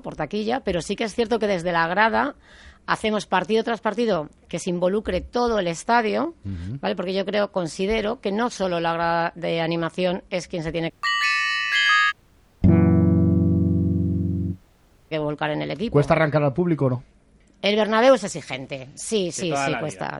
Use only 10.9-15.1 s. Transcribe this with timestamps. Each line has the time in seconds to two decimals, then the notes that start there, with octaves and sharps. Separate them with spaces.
11.03 D6 A#6 B6 F#7
11.21 A6 B6 C#7 D#7 E7
11.72 G#6 B6 C7 F#7 G7
11.86 D#6 G#6
12.64 F#2 A#2 E3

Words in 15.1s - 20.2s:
que volcar en el equipo. ¿Cuesta arrancar al público o no? El Bernabéu es exigente, sí, sí, sí, cuesta.